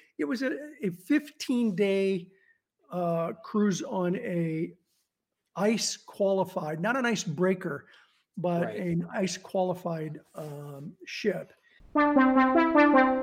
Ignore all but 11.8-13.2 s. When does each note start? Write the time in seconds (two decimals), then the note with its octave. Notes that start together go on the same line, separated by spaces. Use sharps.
11.95 D4
12.16 C4
12.36 C4
12.55 E4
12.75 D4
12.93 C4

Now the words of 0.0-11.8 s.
it was a, a 15 day uh, cruise on a ice qualified, not an ice breaker, but right. an ice qualified um, ship.